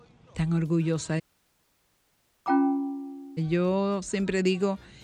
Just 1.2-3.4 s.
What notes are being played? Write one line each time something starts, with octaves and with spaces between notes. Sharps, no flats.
C#4 F4 G5 A#5 D6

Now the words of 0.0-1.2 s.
tan orgullosa.